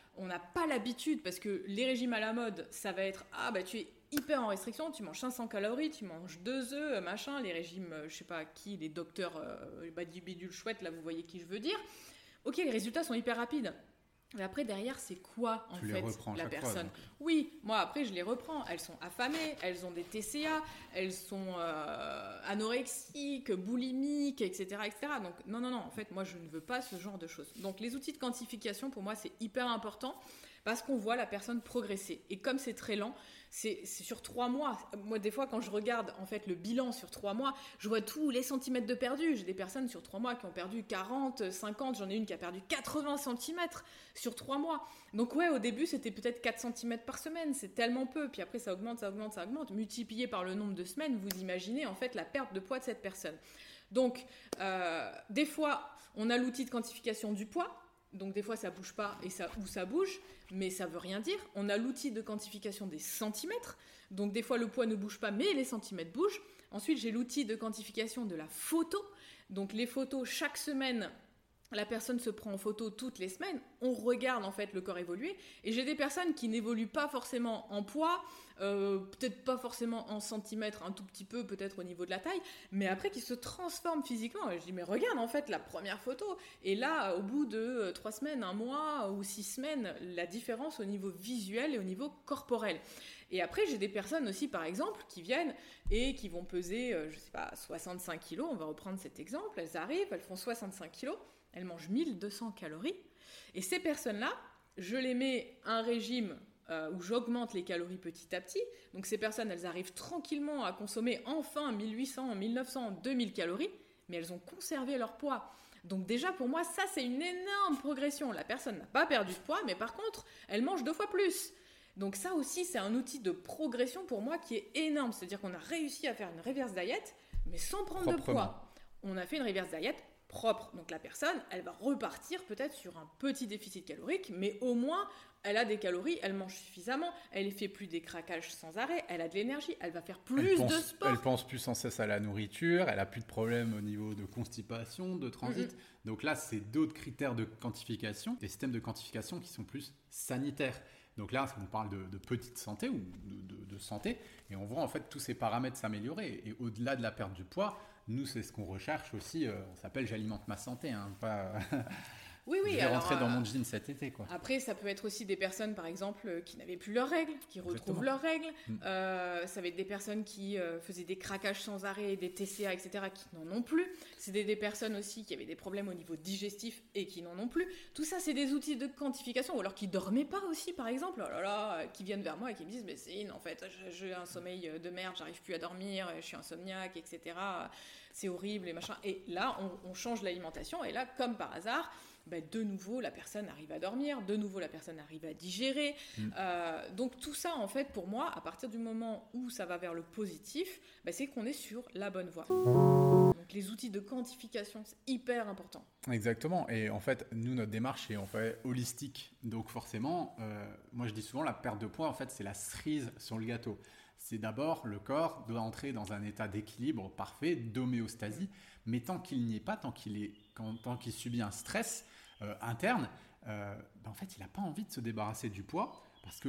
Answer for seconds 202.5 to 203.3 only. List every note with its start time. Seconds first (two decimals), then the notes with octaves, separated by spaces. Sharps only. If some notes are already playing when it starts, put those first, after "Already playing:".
Already playing: F#4
202.65 B2
202.74 C#3 F#3
203.12 F#3